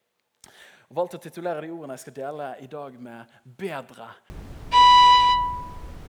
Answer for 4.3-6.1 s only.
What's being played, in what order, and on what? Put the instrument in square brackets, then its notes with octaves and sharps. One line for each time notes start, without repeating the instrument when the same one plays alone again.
[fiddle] B5